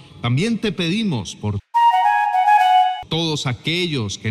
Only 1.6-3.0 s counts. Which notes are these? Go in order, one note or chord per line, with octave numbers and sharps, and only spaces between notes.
A#5
F#5
G#5
F#5
G#5
F#5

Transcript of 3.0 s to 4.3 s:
todos aquellos que